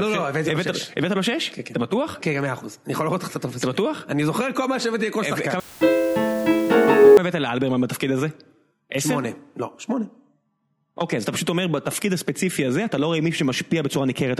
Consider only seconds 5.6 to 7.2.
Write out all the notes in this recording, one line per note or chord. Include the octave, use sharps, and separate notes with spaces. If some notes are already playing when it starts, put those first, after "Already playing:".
E4 C5
A3
E4
A3 A#3 C#4 F#4 A#4 F#5
C#4 G#4 A4 A#5
C#4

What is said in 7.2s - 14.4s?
הבאת לאלברמן בתפקיד הזה? עשר? שמונה. לא, שמונה. אוקיי, אז אתה פשוט אומר בתפקיד הספציפי הזה אתה לא רואה מישהו שמשפיע בצורה ניכרת